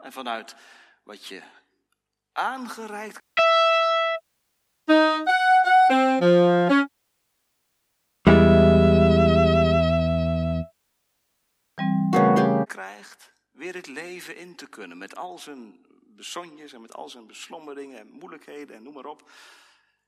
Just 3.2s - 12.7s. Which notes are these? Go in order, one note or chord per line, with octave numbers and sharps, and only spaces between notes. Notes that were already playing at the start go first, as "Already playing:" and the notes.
E5
D#4
F#5
F#5
C4
F3
C#4
E2 G3 G#3 E4 E5
E3 G3 C4
C#3 G3 A3 B3 F#4 A#4
C#3 G4 C6